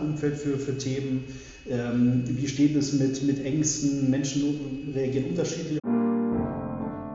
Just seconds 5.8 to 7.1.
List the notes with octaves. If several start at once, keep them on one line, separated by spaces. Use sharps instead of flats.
A#2 G3 A#3 D4 F4
F1 F2 D3 A3 C4
D3 A3 D4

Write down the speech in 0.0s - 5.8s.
Umfeld für, für Themen, ähm, wie steht es mit, mit Ängsten, Menschen reagieren unterschiedlich